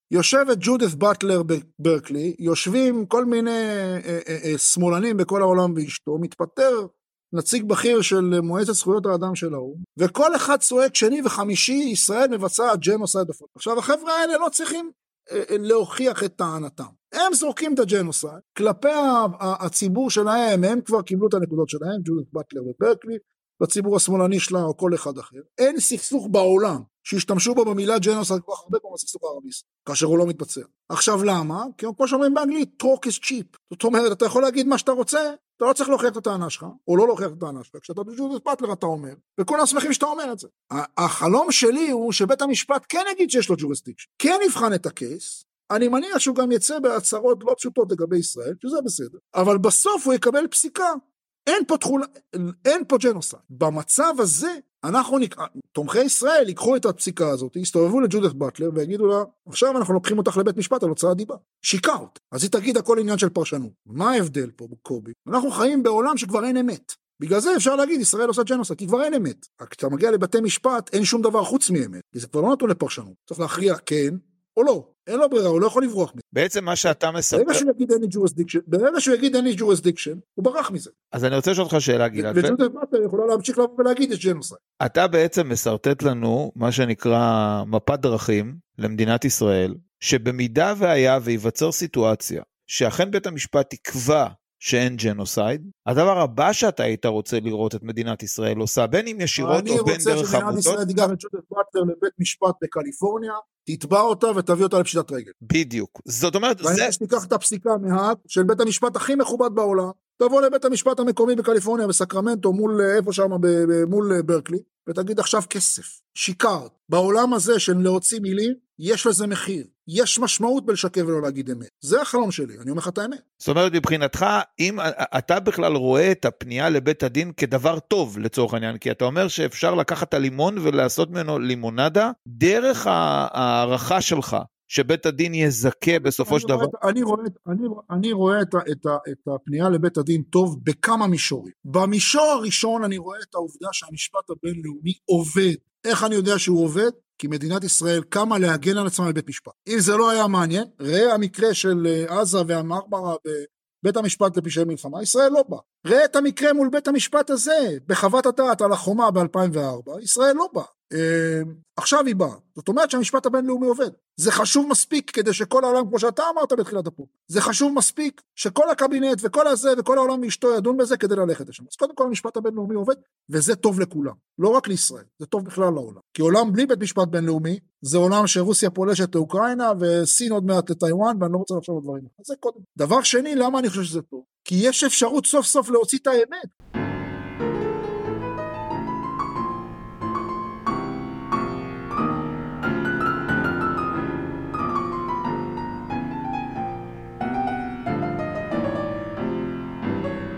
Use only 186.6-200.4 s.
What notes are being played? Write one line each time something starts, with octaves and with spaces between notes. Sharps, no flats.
G#1 F#2 D3
D2 D3 F3 A#4
G#4
A4
G#4
A1 A2 E3 A4
B4
D#5
A5
D2 C#3 E3 A#5
B5
C6
C#6
A#1 A2 F3 C6
A1 A2 F3 C6
C#6
C6
C#2 C3 E3 C#6
C2 A#2 F3 C#6
D6
E1 D#2 D#3 D#6
D2 C#3 F3 F6
F#6
E6
F6
F1 F2 D3 F3 F#6
F6
E6
D#6
F1 F2 C#3 E3
D#6
B1 A#2 F3 D6
D6
C#6
C6
B5
G1 G2 D3 F3 A#5
A#5
E2 C#3 E3 G#5
A5
G5
G#5
A#1 A#2 F3 G5
C2 B2 F#5
G5
F#5
A1 G2 D3 F3 F5
F5
D#5
D#5
A#1 G#2 E3 D5
C#5
D5
D2 C3 F3
G#1 G2 E3
C#5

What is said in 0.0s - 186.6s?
יושבת ג'ודף באטלר בברקלי יושבים כל מיני אה, אה, אה, שמאלנים בכל העולם ואשתו מתפטר נציג בכיר של מועצת זכויות האדם של האו"ם, וכל אחד צועק שני וחמישי ישראל מבצעת ג'נוסייד בפועל. עכשיו החבר'ה האלה לא צריכים להוכיח את טענתם. הם זורקים את ה genocide, כלפי הציבור שלהם, הם כבר קיבלו את הנקודות שלהם, ג'ודית באטלר מברקלי, לציבור השמאלני שלה או כל אחד אחר. אין סכסוך בעולם שהשתמשו בו במילה genocide כל כך הרבה פעמים בסכסוך הערבי כאשר הוא לא מתבצע. עכשיו למה? כי כמו שאומרים באנגלית, talk is cheap. זאת אומרת, אתה יכול להגיד מה שאתה רוצה, אתה לא צריך להוכיח את הטענה שלך, או לא להוכיח את הטענה שלך, כשאתה ג'ודית באטלר אתה אומר, וכולם שמחים שאתה אומר את זה. החלום שלי הוא שבית המשפט כן יגיד שיש לו jurisdiction, כן יבחן את ה case, אני מניח שהוא גם יצא בהצהרות לא פשוטות לגבי ישראל, שזה בסדר, אבל בסוף הוא יקבל פסיקה. אין פה תחולה, אין פה genocide. במצב הזה, אנחנו, נק... תומכי ישראל ייקחו את הפסיקה הזאת, יסתובבו לג'ודית באטלר ויגידו לה, עכשיו אנחנו לוקחים אותך לבית משפט על הוצאת דיבה. שיקרת. אז היא תגיד הכל עניין של פרשנות. מה ההבדל פה, קובי? אנחנו חיים בעולם שכבר אין אמת. בגלל זה אפשר להגיד ישראל עושה genocide, כי כבר אין אמת. כשאתה מגיע לבתי משפט אין שום דבר חוץ מאמת, כי זה כבר לא נתון לפרשנות. צריך להכריע כן או לא. אין לו ברירה, הוא לא יכול לברוח מזה. בעצם מה שאתה מספר... ברגע שהוא יגיד אין לי jurisdiction, ברגע שהוא יגיד אין לי jurisdiction, הוא ברח מזה. אז אני רוצה לשאול אותך שאלה גלעד. וג'ודית באטלר יכולה להמשיך לבוא ולהגיד יש genocide. אתה בעצם משרטט לנו מה שנקרא מפת דרכים למדינת ישראל, שבמידה והיה וייווצר סיטואציה שאכן בית המשפט יקבע שאין ג'נוסייד. הדבר הבא שאתה היית רוצה לראות את מדינת ישראל עושה, בין אם ישירות או בין דרך עמותות. אני רוצה שמדינת ישראל תיקח את ג'ודף באטלר לבית משפט בקליפורניה, תתבע אותה ותביא אותה לפשיטת רגל. בדיוק. זאת אומרת, זה... ואני שתיקח את הפסיקה מהאג של בית המשפט הכי מכובד בעולם, תבוא לבית המשפט המקומי בקליפורניה בסקרמנטו מול איפה שם מול ברקלי, ותגיד עכשיו כסף, שיקרת. בעולם הזה של להוציא מילים, יש לזה מחיר. יש משמעות בלשקר ולא להגיד אמת. זה החלום שלי, אני אומר לך את האמת. זאת אומרת, מבחינתך, אם אתה בכלל רואה את הפנייה לבית הדין כדבר טוב לצורך העניין, כי אתה אומר שאפשר לקחת את הלימון ולעשות ממנו לימונדה, דרך ההערכה שלך שבית הדין יזכה בסופו של דבר? אני רואה, אני, אני רואה את, את, את הפנייה לבית הדין טוב בכמה מישורים. במישור הראשון אני רואה את העובדה שהמשפט הבינלאומי עובד. איך אני יודע שהוא עובד? כי מדינת ישראל קמה להגן על עצמה בבית משפט. אם זה לא היה מעניין, ראה המקרה של אה, עזה והמרמרה בבית המשפט לפשעי מלחמה, ישראל לא בא. ראה את המקרה מול בית המשפט הזה, בחוות הדעת על החומה ב-2004, ישראל לא בא. אמ, עכשיו היא באה. זאת אומרת שהמשפט הבינלאומי עובד. זה חשוב מספיק כדי שכל העולם, כמו שאתה אמרת בתחילת הפרק, זה חשוב מספיק שכל הקבינט וכל הזה וכל העולם ואשתו ידון בזה כדי ללכת לשם. אז קודם כל המשפט הבינלאומי עובד, וזה טוב לכולם. לא רק לישראל, זה טוב בכלל לעולם. כי עולם בלי בית משפט בינלאומי, זה עולם שרוסיה פולשת לאוקראינה וסין עוד מעט לטיוואן, ואני לא רוצה לחשוב על דברים. אז זה קודם. דבר שני, למה אני חושב שזה טוב? כי יש אפשרות סוף סוף להוציא את האמת.